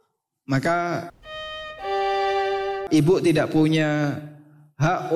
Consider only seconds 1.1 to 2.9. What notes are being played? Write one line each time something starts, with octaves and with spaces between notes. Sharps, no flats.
D#5
G4 D5